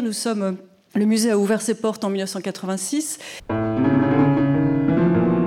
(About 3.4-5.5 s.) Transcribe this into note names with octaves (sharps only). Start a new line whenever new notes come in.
A2
C3
C#3
C3
C#3
D3
C#3
C#3
D#3
E3
F3
E3
A#2
B2